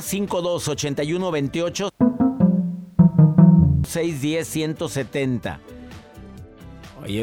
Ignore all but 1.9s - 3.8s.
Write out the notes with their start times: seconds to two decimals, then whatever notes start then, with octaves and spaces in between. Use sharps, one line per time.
2.01 A3 B3
2.20 A#3 C4
2.40 F3 G3
2.99 E3 F#3
3.18 D#3 F3
3.38 E3 F#3
3.58 E2 C#3